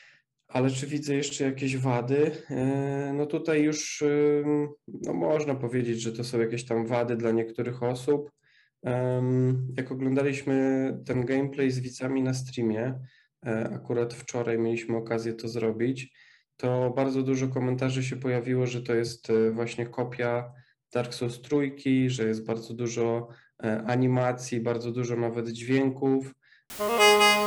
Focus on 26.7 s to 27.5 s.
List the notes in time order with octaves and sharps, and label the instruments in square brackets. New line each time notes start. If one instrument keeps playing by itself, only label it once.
[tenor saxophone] G#3
A#3
[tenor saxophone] G#3 [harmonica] G#4
[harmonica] G#4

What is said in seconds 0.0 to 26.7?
Ale czy widzę jeszcze jakieś wady? E, no tutaj już no można powiedzieć, że to są jakieś tam wady dla niektórych osób. Jak oglądaliśmy ten gameplay z widzami na streamie, e, akurat wczoraj mieliśmy okazję to zrobić, to bardzo dużo komentarzy się pojawiło, że to jest e, właśnie kopia Dark Souls trójki, że jest bardzo dużo animacji, bardzo dużo nawet dźwięków